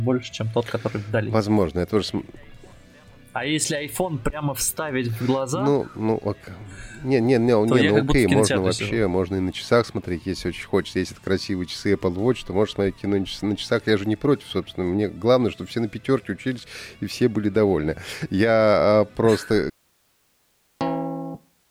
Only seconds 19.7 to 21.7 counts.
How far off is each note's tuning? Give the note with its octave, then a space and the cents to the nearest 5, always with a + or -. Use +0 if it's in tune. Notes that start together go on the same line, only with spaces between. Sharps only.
E3 +0 C#4 -45 A#5 +25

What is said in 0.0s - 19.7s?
больше, чем тот, который вдали. Возможно, я тоже а если iPhone прямо вставить в глаза? Ну, ну, не, не, не, не ну окей, можно вообще, сижу. можно и на часах смотреть, если очень хочется. Если это красивые часы Apple Watch, то можно смотреть кино на часах. Я же не против, собственно. Мне главное, чтобы все на пятерке учились и все были довольны. Я а, просто